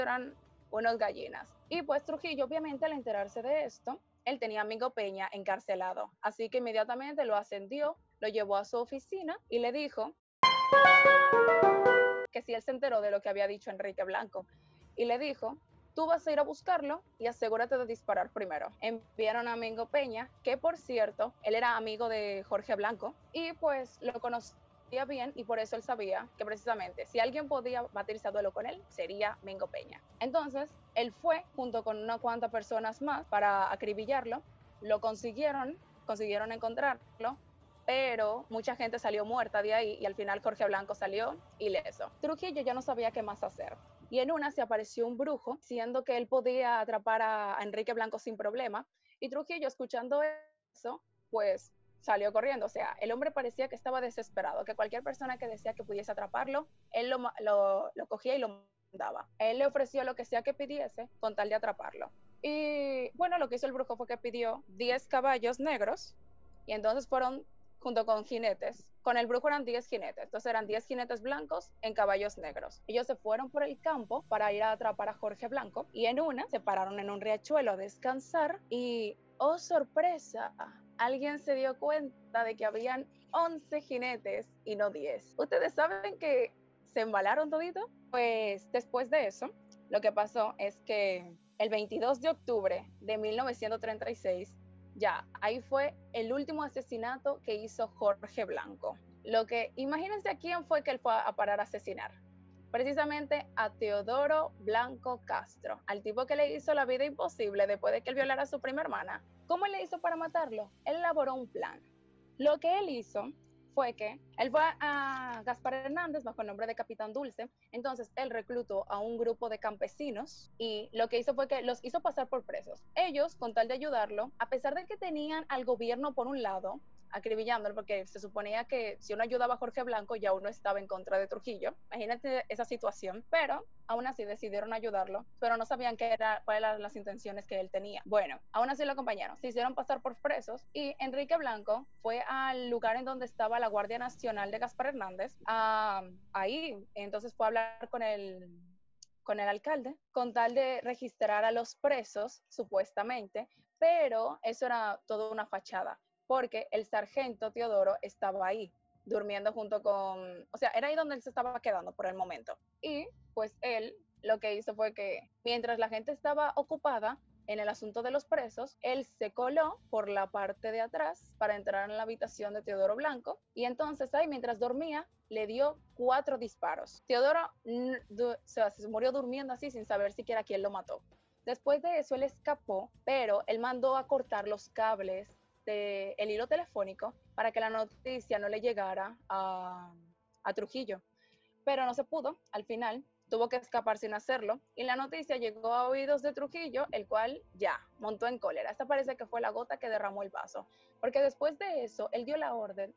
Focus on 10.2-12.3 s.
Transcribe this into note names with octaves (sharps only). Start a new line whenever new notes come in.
C6
C#5
F#5
C#5
A#4
E5
G4
B4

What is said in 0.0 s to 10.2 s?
eran unos gallinas. Y pues Trujillo, obviamente, al enterarse de esto, él tenía a Mingo Peña encarcelado. Así que inmediatamente lo ascendió, lo llevó a su oficina y le dijo